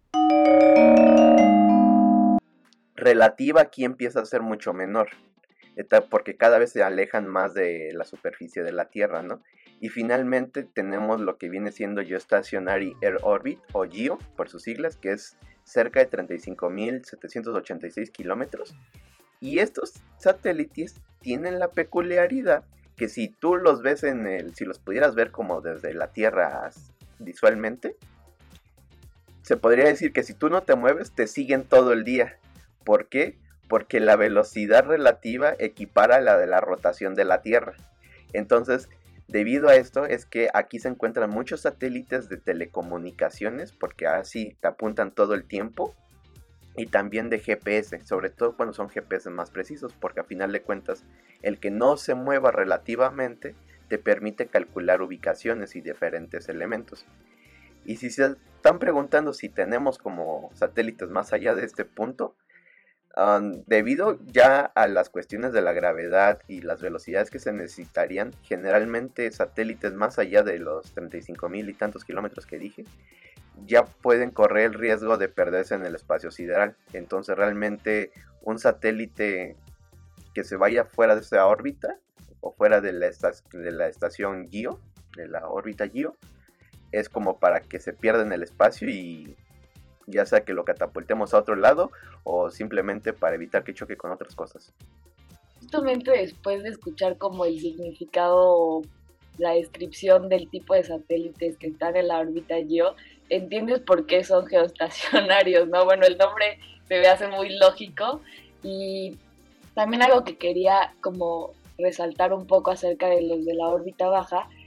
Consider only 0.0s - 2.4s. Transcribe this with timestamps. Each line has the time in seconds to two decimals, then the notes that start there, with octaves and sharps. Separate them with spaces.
0.14 D#4 F#5
0.30 D5
0.45 D#4 C#5
0.61 D5
0.76 A#3 D#5
0.97 E5
1.07 D#4
1.17 F5
1.38 G#3 F5
1.69 B3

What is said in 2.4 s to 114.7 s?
relativa aquí empieza a ser mucho menor, porque cada vez se alejan más de la superficie de la Tierra, ¿no? Y finalmente tenemos lo que viene siendo Geostationary Air Orbit, o GEO por sus siglas, que es cerca de 35.786 kilómetros y estos satélites tienen la peculiaridad que si tú los ves en el, si los pudieras ver como desde la Tierra visualmente, se podría decir que si tú no te mueves te siguen todo el día. ¿Por qué? Porque la velocidad relativa equipara a la de la rotación de la Tierra. Entonces, debido a esto es que aquí se encuentran muchos satélites de telecomunicaciones porque así te apuntan todo el tiempo y también de GPS, sobre todo cuando son GPS más precisos, porque a final de cuentas el que no se mueva relativamente te permite calcular ubicaciones y diferentes elementos. Y si se están preguntando si tenemos como satélites más allá de este punto, debido ya a las cuestiones de la gravedad y las velocidades que se necesitarían, generalmente satélites más allá de los 35 mil y tantos kilómetros que dije, ya pueden correr el riesgo de perderse en el espacio sideral. Entonces realmente un satélite que se vaya fuera de esa órbita o fuera de la, de la estación GIO, de la órbita GIO, es como para que se pierda en el espacio y ya sea que lo catapultemos a otro lado o simplemente para evitar que choque con otras cosas. Justamente después de escuchar como el significado la descripción del tipo de satélites que están en la órbita GEO, entiendes por qué son geoestacionarios, ¿no? Bueno, el nombre se me hace muy lógico y también algo que quería como resaltar un poco acerca de los de la órbita baja